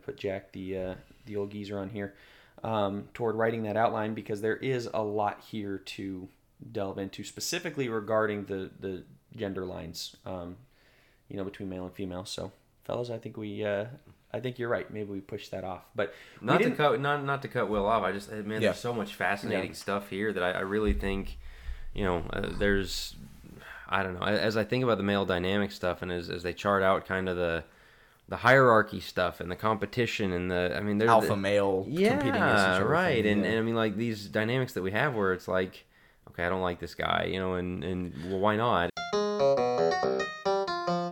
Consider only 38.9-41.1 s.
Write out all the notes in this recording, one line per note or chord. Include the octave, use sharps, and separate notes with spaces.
F5
G#3
C#3
B2
E2
F#4
C2
D#5
G3
F4
F3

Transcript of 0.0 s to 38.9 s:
put Jack, the uh, the old geezer, on here um, toward writing that outline because there is a lot here to delve into, specifically regarding the the gender lines, um, you know, between male and female. So, fellas, I think we, uh, I think you're right. Maybe we push that off, but Not to cut not not to cut Will off. I just man, Yeah. there's so much fascinating Yeah. stuff here that I, I really think, you know, uh, there's, I don't know. As I think about the male dynamic stuff, and as as they chart out kind of the the hierarchy stuff and the competition and the I mean, there's alpha the, male competing yeah, right. And, yeah. and I mean, like these dynamics that we have where it's like, okay, I don't like this guy, you know, and, and well, why not?